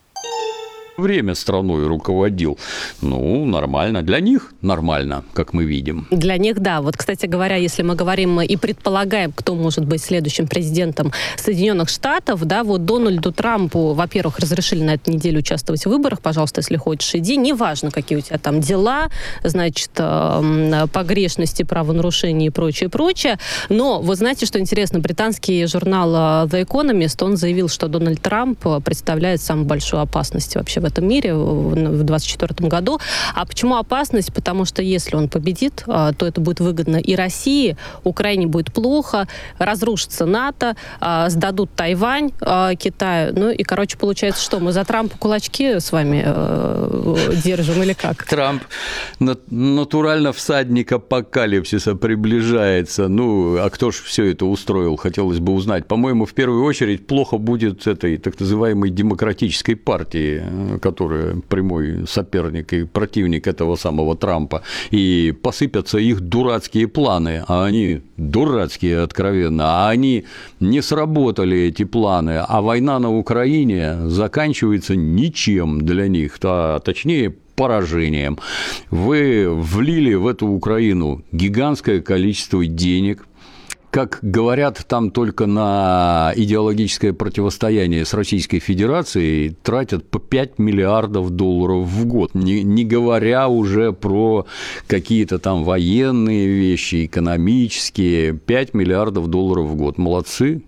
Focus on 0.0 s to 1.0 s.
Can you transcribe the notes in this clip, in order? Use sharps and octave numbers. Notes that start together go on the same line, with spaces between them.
G5
A#4
A5
A4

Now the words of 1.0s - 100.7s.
время страной руководил. Ну, нормально. Для них нормально, как мы видим. Для них, да. Вот, кстати говоря, если мы говорим и предполагаем, кто может быть следующим президентом Соединенных Штатов, да, вот Дональду Трампу, во-первых, разрешили на этой неделе участвовать в выборах, пожалуйста, если хочешь, иди, неважно, какие у тебя там дела, значит, погрешные преступности, правонарушений и прочее, прочее. Но вы знаете, что интересно, британский журнал э, The Economist, он заявил, что Дональд Трамп э, представляет самую большую опасность вообще в этом мире в 2024 году. А почему опасность? Потому что если он победит, э, то это будет выгодно и России, Украине будет плохо, разрушится НАТО, сдадут Тайвань Китаю. Ну и, короче, получается, что мы за Трампа кулачки с вами держим или как? Трамп натурально всадника по апокалипсиса приближается. Ну, а кто же все это устроил, хотелось бы узнать. По-моему, в первую очередь плохо будет этой так называемой демократической партии, которая прямой соперник и противник этого самого Трампа. И посыпятся их дурацкие планы, а они дурацкие откровенно, а они не сработали, эти планы, а война на Украине заканчивается ничем для них, а точнее поражением. Вы влили в эту Украину гигантское количество денег, как говорят, там только на идеологическое противостояние с Российской Федерацией тратят по 5 миллиардов долларов в год, не, не говоря уже про какие-то там военные вещи, экономические, 5 миллиардов долларов в год. Молодцы,